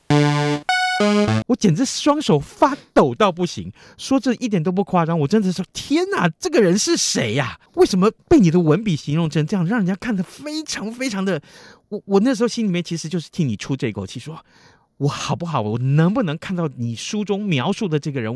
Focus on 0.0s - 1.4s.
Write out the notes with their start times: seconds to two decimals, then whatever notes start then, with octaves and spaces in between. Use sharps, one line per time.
0.10 D3
0.69 F#5
1.00 G#3
1.27 A2